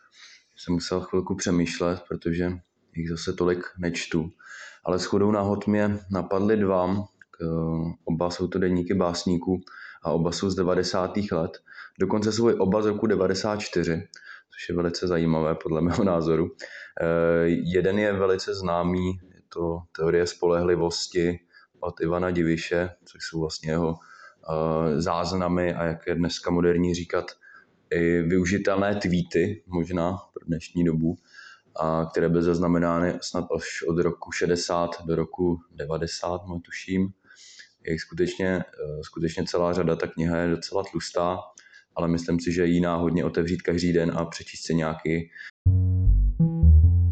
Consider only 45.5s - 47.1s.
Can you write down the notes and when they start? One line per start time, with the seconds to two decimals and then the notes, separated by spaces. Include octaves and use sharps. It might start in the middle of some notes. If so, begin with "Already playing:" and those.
45.66 F#2
46.06 G1
46.40 E3
46.63 D#2
46.83 F2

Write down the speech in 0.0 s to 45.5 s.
jsem musel chvilku přemýšlet, protože jich zase tolik nečtu. Ale shodou náhod mě napadly dva, oba jsou to deníky básníků a oba jsou z 90. let. Dokonce jsou i oba z roku 94, což je velice zajímavé podle mého názoru. Eh, jeden je velice známý, je to Teorie spolehlivosti od Ivana Diviše, což jsou vlastně jeho eh, záznamy a jak je dneska moderní říkat, i využitelné tweety možná pro dnešní dobu, a které byly zaznamenány snad až od roku 60 do roku 90, tuším je jich skutečně, eh, skutečně celá řada, ta kniha je docela tlustá, ale myslím si, že je jiná hodně otevřít každý den a přečíst si nějaký